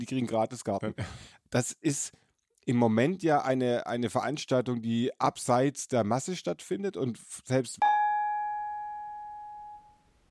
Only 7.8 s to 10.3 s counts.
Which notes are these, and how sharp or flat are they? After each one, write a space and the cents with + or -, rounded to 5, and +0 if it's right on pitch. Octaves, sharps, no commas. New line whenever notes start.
G#5 +15